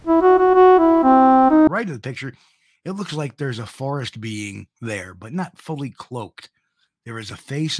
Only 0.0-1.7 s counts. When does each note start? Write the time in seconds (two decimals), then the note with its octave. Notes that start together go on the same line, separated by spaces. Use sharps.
0.07 E4
0.22 F#4
0.38 F#4
0.54 F#4
0.79 E4
1.04 C4
1.51 D#4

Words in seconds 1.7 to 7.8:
right of the picture, it looks like there's a forest being there, but not fully cloaked. there is a face